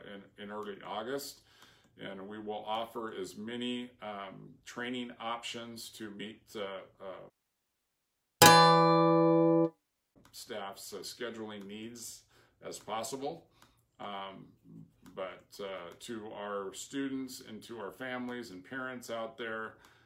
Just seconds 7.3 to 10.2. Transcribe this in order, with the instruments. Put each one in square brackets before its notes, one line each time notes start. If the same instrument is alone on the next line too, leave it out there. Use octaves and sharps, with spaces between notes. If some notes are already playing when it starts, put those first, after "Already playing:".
[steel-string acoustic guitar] E3 D5